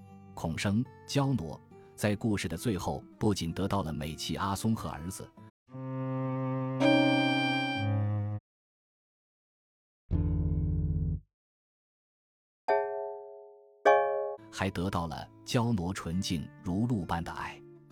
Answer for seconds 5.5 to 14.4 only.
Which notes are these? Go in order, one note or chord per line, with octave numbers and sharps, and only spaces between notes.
C3
C#4 D#4 G5
G#2
G1 E2 D3
G#4 C#5 E5 F#5 A5
G#4 C#5 D#5 F5 G#5 C#6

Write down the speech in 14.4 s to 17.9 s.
还得到了娇挪纯净如露般的爱，